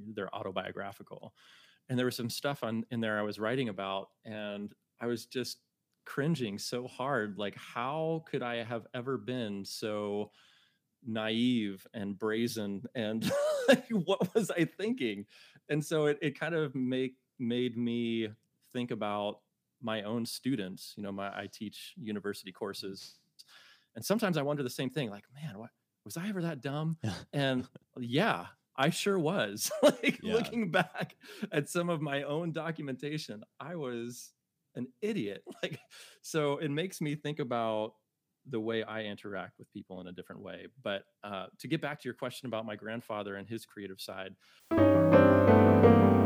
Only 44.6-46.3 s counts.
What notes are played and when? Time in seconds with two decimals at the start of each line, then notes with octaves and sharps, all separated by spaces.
44.71 E4
44.77 G2 C#4 D#4
44.95 E3
45.12 G2 C4 D4
45.30 G3
45.47 G2 A3 B3
45.65 E3
45.83 G2 A#3
46.01 G3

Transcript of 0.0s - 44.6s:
They're, autobiographical. And there was some stuff on in there i was writing about and i was just cringing so hard like how could i have ever been so naive and brazen and what was i thinking? And so it, it kind of make made me think about my own students you know my i teach university courses. And sometimes i wonder the same thing like man what was i ever that dumb? And yeah i sure was. Like Yeah. looking back at some of my own documentation i was an idiot. Like so it makes me think about the way i interact with people in a different way. But uh, to get back to your question about my grandfather and his creative side